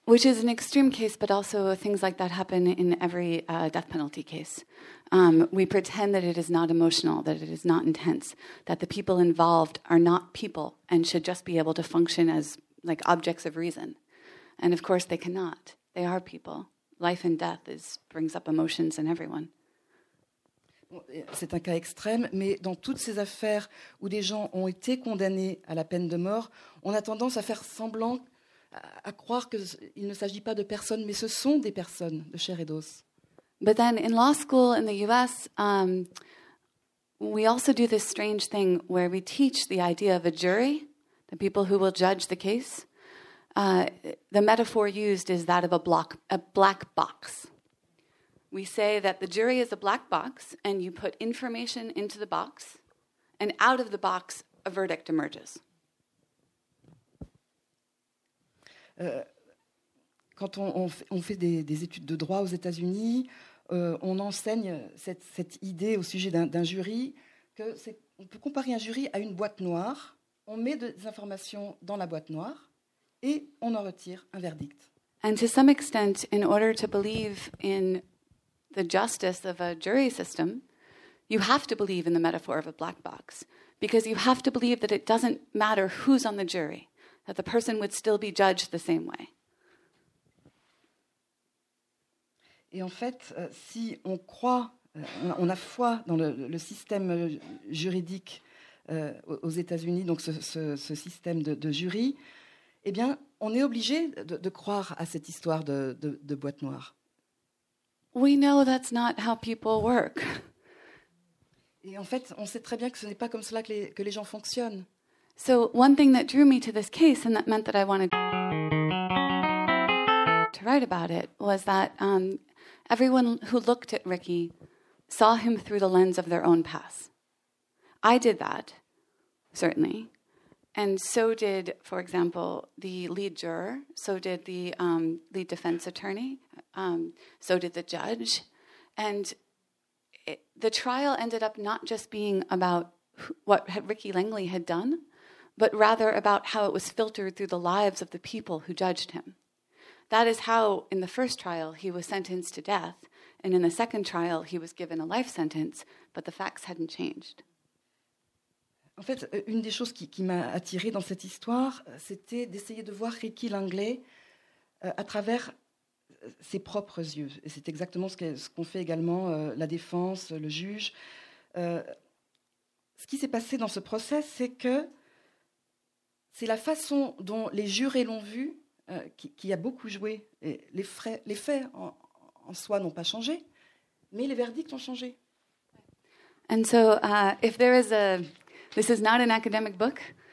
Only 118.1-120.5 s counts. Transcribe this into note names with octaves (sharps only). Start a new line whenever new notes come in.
F#3 G#4
F#3
D#3
D#3
F#3
F#3
C#4
F#3
D#4
F#3
C4 E4
C4 G#4
C4 A4
E3 A4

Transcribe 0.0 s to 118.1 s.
which is an extreme case, but also things like that happen in every uh, death penalty case. Um, we pretend that it is not emotional, that it is not intense, that the people involved are not people and should just be able to function as like objects of reason. And of course, they cannot. They are people. Life and death is, brings up emotions in everyone. C'est un cas extrême, mais dans toutes ces affaires où des gens ont été condamnés à la peine de mort, on a tendance à faire semblant, à, croire qu'il ne s'agit pas de personnes, mais ce sont des personnes de chair et d'os. But then in law school in the US, um, we also do this strange thing where we teach the idea of a jury, the people who will judge the case. Uh, the metaphor used is that of a, a black box. We say that the jury is a black box, and you put information into the box, and out of the box, a verdict emerges. Quand on, on fait, on fait des, des études de droit aux États-Unis, euh, on enseigne cette, cette idée au sujet d'un jury que on peut comparer un jury à une boîte noire. On met des informations dans la boîte noire et on en retire un verdict. And to some extent, in order to believe in the justice of a jury system, you have to believe in the metaphor of a black box because you have to believe that it doesn't matter who's on the jury, that the person would still be judged the same way. Et en fait, euh, si on croit, euh, on a- foi dans le, système juridique euh, aux États-Unis, donc ce, système de, jury, eh bien, on est obligé de, croire à cette histoire de boîte noire. We know that's not how people work. Et en fait, on sait très bien que ce n'est pas comme cela que les, que les gens fonctionnent. So, one thing that drew me to this case and that meant that I wanted